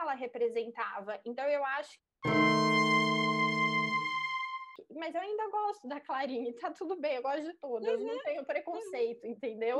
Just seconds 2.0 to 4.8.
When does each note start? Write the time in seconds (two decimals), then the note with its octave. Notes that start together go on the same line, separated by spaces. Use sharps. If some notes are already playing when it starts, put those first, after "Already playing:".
2.25 D#3 A3 C6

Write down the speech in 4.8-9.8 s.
que. Mas eu ainda gosto da Clarinha, tá tudo bem, eu gosto de todas, uhum. não tenho preconceito, uhum. entendeu?